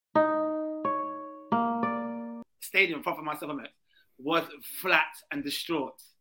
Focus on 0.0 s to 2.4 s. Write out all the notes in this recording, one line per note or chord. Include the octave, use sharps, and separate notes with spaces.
D#4
C#5
A#3
D5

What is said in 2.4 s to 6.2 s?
stadium, apart from myself, I met, was flat and distraught,